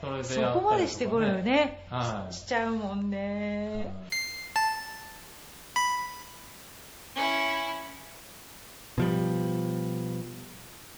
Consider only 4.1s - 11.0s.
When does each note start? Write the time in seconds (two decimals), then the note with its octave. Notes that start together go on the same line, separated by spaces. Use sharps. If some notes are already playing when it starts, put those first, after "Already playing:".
4.12 C7
4.56 A5
5.76 B5
7.15 C#4 E4
8.98 B2 F3 G3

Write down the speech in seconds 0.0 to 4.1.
そそこまでしてゴルフね、はいししちゃうもんね。